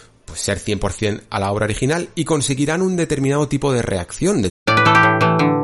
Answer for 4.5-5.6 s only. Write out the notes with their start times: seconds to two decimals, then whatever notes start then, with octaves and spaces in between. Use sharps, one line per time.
4.67 A2 D5
4.77 B4
4.85 E3 A3 A4
4.95 G4
5.03 A2
5.21 E3 A3
5.39 D3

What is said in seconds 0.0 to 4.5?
pues ser 100% a la obra original y conseguirán un determinado tipo de reacción de